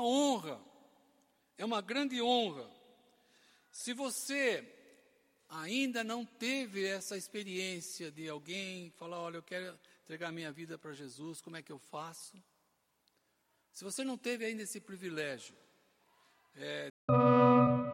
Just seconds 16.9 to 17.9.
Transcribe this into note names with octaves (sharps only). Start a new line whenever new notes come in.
C3 B3 D5 D#6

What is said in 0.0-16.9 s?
honra, é uma grande honra. Se você ainda não teve essa experiência de alguém falar: olha, eu quero entregar minha vida para Jesus, como é que eu faço? Se você não teve ainda esse privilégio, é,